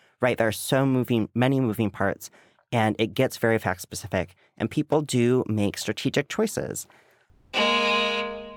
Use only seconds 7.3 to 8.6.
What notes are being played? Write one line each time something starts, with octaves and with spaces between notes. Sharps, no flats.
G#3 A#3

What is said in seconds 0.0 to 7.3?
Right? There are so moving, many moving parts, and it gets very fact specific. And people do make strategic choices.